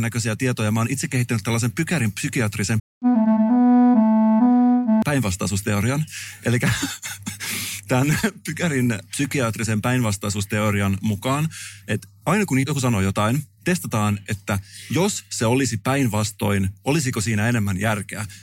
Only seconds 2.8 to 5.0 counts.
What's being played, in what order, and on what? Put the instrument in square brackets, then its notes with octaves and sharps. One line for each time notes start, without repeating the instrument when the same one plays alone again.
[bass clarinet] B3
A3
A3
A3
B3
A3
B3
A3